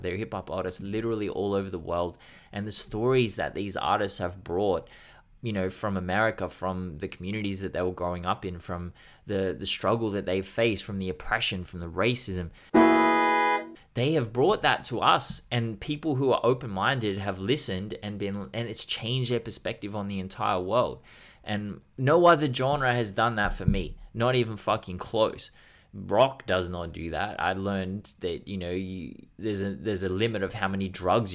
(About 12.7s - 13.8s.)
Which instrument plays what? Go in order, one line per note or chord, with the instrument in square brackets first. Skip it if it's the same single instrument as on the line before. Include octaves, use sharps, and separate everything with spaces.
[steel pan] A#3 E4 F#4 [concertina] G#4 B4 D#5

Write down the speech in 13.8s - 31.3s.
they have brought that to us. And people who are open-minded have listened and been and it's changed their perspective on the entire world. And no other genre has done that for me not even fucking close. Rock does not do that. I learned that you know you, there's a there's a limit of how many drugs